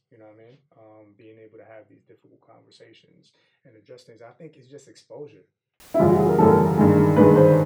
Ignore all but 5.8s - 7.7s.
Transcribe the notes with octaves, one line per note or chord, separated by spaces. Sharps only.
E4
F#2 C#3 E3 G3 F4
F#4
G#4
A#4
F#2 C#3 E3 G3 A4
A#4
G2 D#3 G#3
G2 D#3 G#3 B4
C5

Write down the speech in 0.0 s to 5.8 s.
You know what I mean? Um, being able to have these difficult conversations and address things. I think it's just exposure.